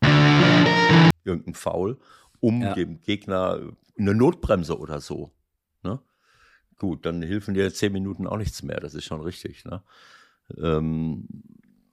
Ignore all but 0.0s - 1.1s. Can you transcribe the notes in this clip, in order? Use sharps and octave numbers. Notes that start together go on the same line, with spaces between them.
D2 D3
F3 D4
A#4
D3 E3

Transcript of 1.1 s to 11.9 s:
irgendeinen Foul, um Ja. dem Gegner eine Notbremse oder so. Ne? Gut, dann helfen dir zehn Minuten auch nichts mehr, das ist schon richtig. Ne? Ähm,